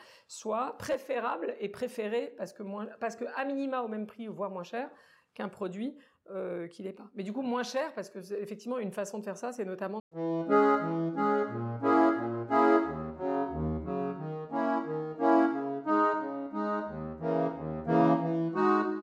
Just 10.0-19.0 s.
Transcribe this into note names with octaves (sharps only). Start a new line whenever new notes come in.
E3
G#3 C#4 G#4
E3
G#3 C#4 G#4
A#2
A#3 C#4 E4 G#4
A#2
A#3 C#4 E4 G#4
D#2
C#3 F#3
D#2
C#3 F#3
D#3
A#3 C#4 E4
D#3
A#3 C#4 E4
C#3
G#3 D#4
C#3
G#3 D#4
D#2
C#3 E3 A#3
D#2
C#3 E3 A#3
E3
G#3 D#4 F#4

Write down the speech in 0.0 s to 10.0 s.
soit préférable et préféré parce que moins parce que à minima au même prix voire moins cher qu'un produit euh, qui n'est pas. Mais du coup moins cher parce que effectivement une façon de faire ça, c'est notamment